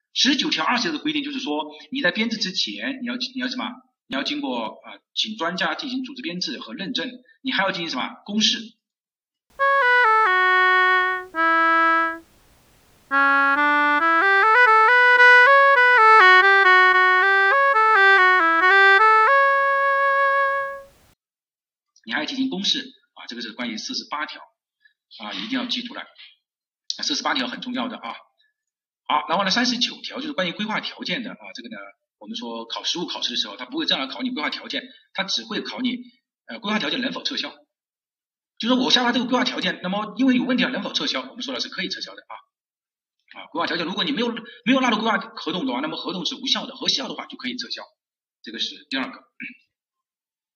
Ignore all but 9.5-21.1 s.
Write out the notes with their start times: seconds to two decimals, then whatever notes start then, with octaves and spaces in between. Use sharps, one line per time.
9.60 C#5
9.82 B4
10.05 A4
10.26 F#4
11.36 E4
13.12 C#4
13.56 D4
14.00 E4
14.22 G4
14.44 A4
14.55 B4
14.67 A4
14.88 B4
15.18 B4
15.47 C#5
15.76 B4
15.98 A4
16.21 F#4
16.43 G4
16.65 F#4
16.94 F#4
17.23 G4
17.52 C#5
17.74 A4
17.96 G4
18.18 F#4
18.40 E4
18.61 F#4
18.70 G4
18.99 A4
19.28 C#5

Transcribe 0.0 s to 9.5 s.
十九条、二十条的规定就是说，你在编制之前，你要你要什么？你要经过啊，请专家进行组织编制和认证，你还要进行什么公示？